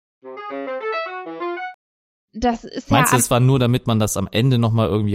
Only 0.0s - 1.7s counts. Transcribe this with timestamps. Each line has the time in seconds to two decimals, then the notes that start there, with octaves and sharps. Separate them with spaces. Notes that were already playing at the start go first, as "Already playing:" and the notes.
0.24 C3
0.37 G#4
0.50 C#3
0.66 C4
0.81 A4
0.93 E5
1.06 F#4
1.26 E3
1.40 F4
1.57 F#5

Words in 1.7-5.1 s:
das ist Meinst ja du, es war nur, damit man das am Ende nochmal irgendwie